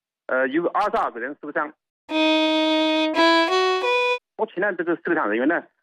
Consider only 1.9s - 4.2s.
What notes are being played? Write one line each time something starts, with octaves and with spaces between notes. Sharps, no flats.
D#4
E4
F#4
B4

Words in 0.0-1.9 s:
呃，有二十二个人受伤。